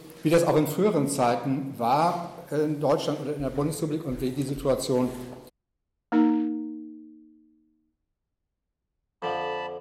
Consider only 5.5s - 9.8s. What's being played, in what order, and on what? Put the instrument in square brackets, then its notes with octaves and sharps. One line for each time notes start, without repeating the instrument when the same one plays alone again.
[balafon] A#3 D#4 A#4 A#5
[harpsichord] F2 D3 F3 [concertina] A5 B5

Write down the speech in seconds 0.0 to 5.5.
wie das auch in früheren Zeiten war in Deutschland oder in der Bundesrepublik und wie die Situation